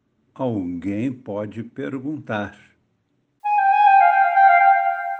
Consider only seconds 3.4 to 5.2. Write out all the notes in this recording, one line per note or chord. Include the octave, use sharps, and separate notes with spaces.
G#5
G5
G#5
G5
F5
G5
F5
G5
F5
G5